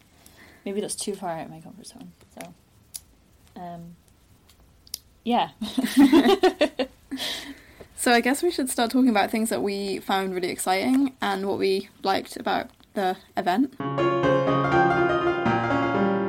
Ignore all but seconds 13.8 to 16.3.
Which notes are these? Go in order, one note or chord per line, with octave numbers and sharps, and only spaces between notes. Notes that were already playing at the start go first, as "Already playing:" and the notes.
Already playing: C#3
F4 C#5
C#3 C5
C#3 D#5
F5
F3 G5
F5
F4
D#5
F4
F5
A#2 G5
F5
C#4
F5
G3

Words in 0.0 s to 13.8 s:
maybe that's too far out of my comfort zone. So, um, yeah. So I guess we should start talking about things that we found really exciting and what we liked about the event.